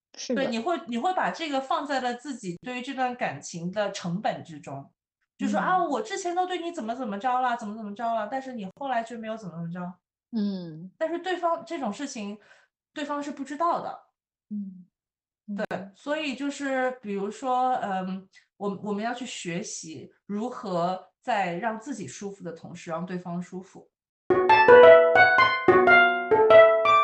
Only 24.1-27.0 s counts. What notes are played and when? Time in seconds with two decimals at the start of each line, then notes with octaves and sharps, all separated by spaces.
24.30 F#4
24.49 A5
24.68 B4
24.83 E5
25.15 F#5
25.38 C6
25.68 F#4
25.87 F5
26.31 A4
26.50 E5
26.85 D6